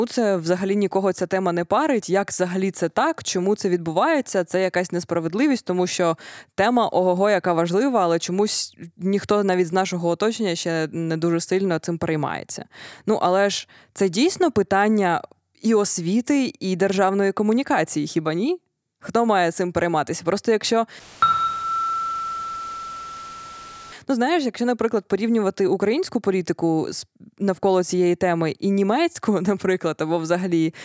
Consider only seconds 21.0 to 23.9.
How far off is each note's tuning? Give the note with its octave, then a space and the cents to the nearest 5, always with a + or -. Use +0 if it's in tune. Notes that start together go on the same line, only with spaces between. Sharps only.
E6 +25